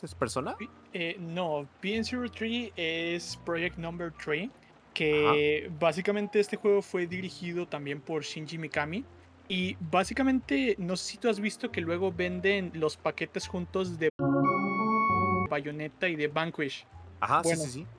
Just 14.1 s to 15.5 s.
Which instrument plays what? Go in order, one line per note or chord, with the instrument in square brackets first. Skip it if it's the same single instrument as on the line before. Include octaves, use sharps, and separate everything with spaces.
[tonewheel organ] C#3 C#4 F4
[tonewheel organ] G3 [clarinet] C#6
[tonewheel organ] A3
G2 F#3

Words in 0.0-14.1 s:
¿Es persona? Eh, no, PN03 es Project Number 3, que básicamente este juego fue dirigido también por Shinji Mikami. Y básicamente, no sé si tú has visto que luego venden los paquetes juntos de